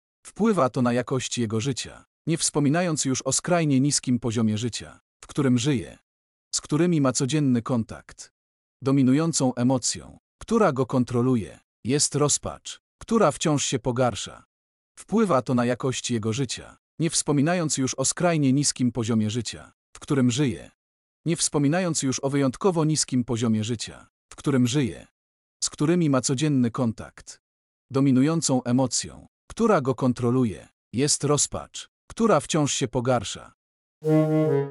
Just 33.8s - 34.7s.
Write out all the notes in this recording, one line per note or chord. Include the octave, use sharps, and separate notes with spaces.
D#3 A#4
D#3
C#3